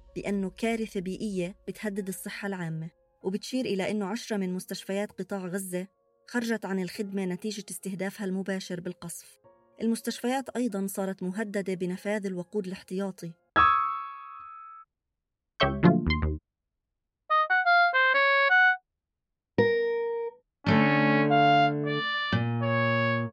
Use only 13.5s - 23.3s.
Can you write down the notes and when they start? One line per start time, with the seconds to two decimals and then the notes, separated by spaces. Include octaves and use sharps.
13.56 C#6 D#6 E6 G#6
15.60 C#2 G4 C#5 E5 C#6 G6
15.83 A#2 D3 F3 F#3 A3 F4
16.07 D#2 C6
16.22 D#2
17.31 D#5
17.50 F#5
17.66 F5
17.94 C5
18.14 C#5
18.50 F#5
19.58 A#4
20.66 D3 A3 C#4 D4
21.31 F5
21.86 D5
22.32 A#2
22.63 C#5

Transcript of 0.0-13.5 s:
بأنه كارثة بيئية بتهدد الصحة العامة وبتشير إلى أنه عشرة من مستشفيات قطاع غزة خرجت عن الخدمة نتيجة استهدافها المباشر بالقصف. المستشفيات أيضا صارت مهددة بنفاذ الوقود الاحتياطي